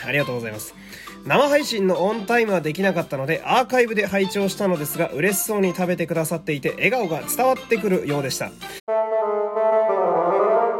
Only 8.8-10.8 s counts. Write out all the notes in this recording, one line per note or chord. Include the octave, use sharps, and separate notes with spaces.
A3
A3
G#3
A3
A3
G3
F#3
F3
E3
F3
G3
G#3
A3
A#3